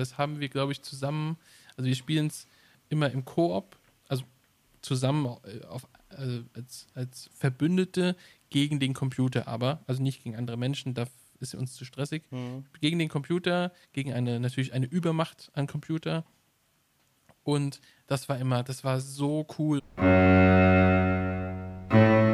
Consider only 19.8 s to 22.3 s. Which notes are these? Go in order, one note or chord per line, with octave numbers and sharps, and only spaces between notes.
F#2
A2